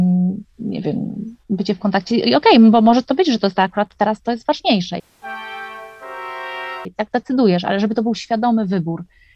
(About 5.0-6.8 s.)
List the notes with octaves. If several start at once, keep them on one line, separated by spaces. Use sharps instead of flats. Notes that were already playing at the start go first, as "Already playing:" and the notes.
A3 G4 G5
C#4 F#4 G4 A#4 C5 E5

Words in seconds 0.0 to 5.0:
nie wiem, bycie w kontakcie. I okej, okay, bo może to być, że to jest akurat teraz to jest ważniejsze